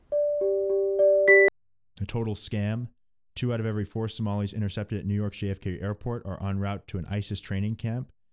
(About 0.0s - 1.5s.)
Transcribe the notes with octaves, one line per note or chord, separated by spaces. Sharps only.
D5
G4
G4
D5
G4 B6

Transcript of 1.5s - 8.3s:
a total scam. Two out of every four Somalis intercepted at New York JFK Airport are en route to an ISIS training camp.